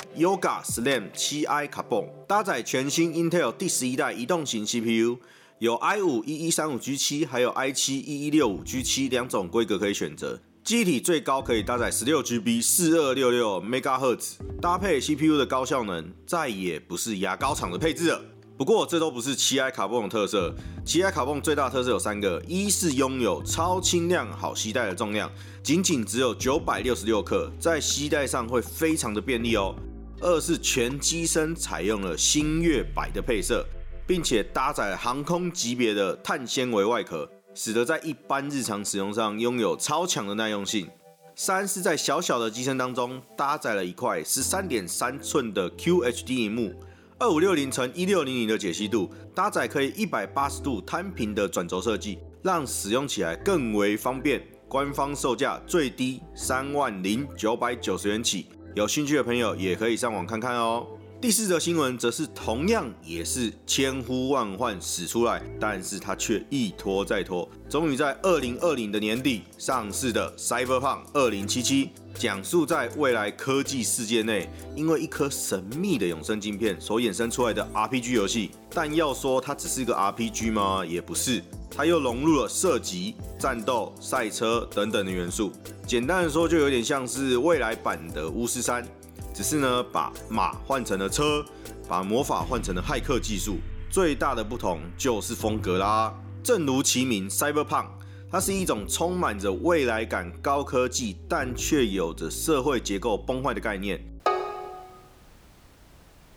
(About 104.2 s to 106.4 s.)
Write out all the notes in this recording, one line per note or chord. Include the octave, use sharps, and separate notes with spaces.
F#4 G#4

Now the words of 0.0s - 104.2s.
Yoga Slam 7i Carbon，搭载全新 Intel 第十一代移动型 CPU，有 i5 1135G7，还有 i7 1165G7 两种规格可以选择。机体最高可以搭载 16GB 4266 MHz，搭配 CPU 的高效能，再也不是牙膏厂的配置了。不过这都不是七 i 卡泵的特色，七 i 卡泵最大特色有三个：一是拥有超轻量、好携带的重量，仅仅只有九百六十六克，在携带上会非常的便利哦；二是全机身采用了星月白的配色，并且搭载航空级别的碳纤维外壳，使得在一般日常使用上拥有超强的耐用性；三是在小小的机身当中搭载了一块十三点三寸的 QHD 屏幕。二五六零乘一六零零的解析度，搭载可以一百八十度摊平的转轴设计，让使用起来更为方便。官方售价最低三万零九百九十元起，有兴趣的朋友也可以上网看看哦。第四则新闻则是同样也是千呼万唤始出来，但是它却一拖再拖，终于在二零二零的年底上市的 Cyberpunk 二零七七。讲述在未来科技世界内，因为一颗神秘的永生晶片所衍生出来的 RPG 游戏。但要说它只是一个 RPG 吗？也不是，它又融入了射击、战斗、赛车等等的元素。简单的说，就有点像是未来版的巫师三，只是呢把马换成了车，把魔法换成了骇客技术。最大的不同就是风格啦。正如其名，Cyberpunk。它是一种充满着未来感、高科技，但却有着社会结构崩坏的概念。